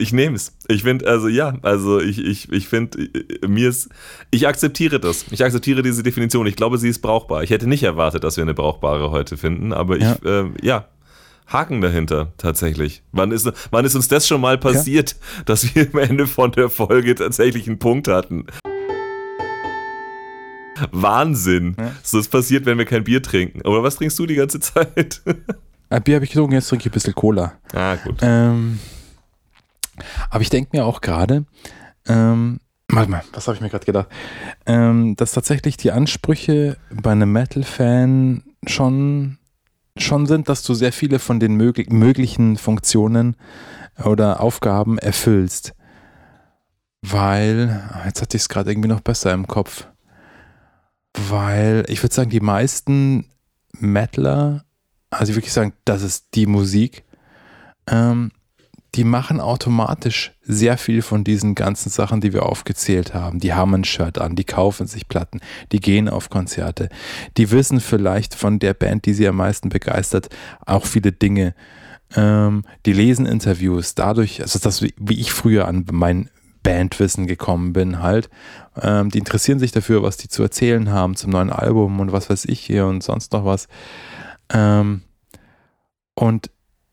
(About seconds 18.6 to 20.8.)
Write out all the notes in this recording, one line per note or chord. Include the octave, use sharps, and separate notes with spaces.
G4
A4
A4
A4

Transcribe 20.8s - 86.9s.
Wahnsinn. Ja. So ist passiert, wenn wir kein Bier trinken. Aber was trinkst du die ganze Zeit? Ein Bier habe ich getrunken, jetzt trinke ich ein bisschen Cola. ah, gut. Ähm, aber ich denke mir auch gerade, ähm, warte mal, was habe ich mir gerade gedacht? Ähm, dass tatsächlich die Ansprüche bei einem Metal-Fan schon, schon sind, dass du sehr viele von den möglich, möglichen Funktionen oder Aufgaben erfüllst. Weil, ah, jetzt hatte ich es gerade irgendwie noch besser im Kopf. Weil ich würde sagen, die meisten Metaler, also wirklich sagen, das ist die Musik, ähm, die machen automatisch sehr viel von diesen ganzen Sachen, die wir aufgezählt haben. Die haben ein Shirt an, die kaufen sich Platten, die gehen auf Konzerte, die wissen vielleicht von der Band, die sie am meisten begeistert, auch viele Dinge. Ähm, die lesen Interviews, dadurch, also das, wie ich früher an mein Bandwissen gekommen bin, halt. Ähm, die interessieren sich dafür, was die zu erzählen haben zum neuen Album und was weiß ich hier und sonst noch was. Ähm, und